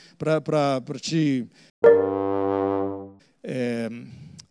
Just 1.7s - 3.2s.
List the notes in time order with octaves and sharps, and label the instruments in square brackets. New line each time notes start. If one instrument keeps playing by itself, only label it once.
[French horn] G2 [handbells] A#4 D5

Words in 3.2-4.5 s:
é,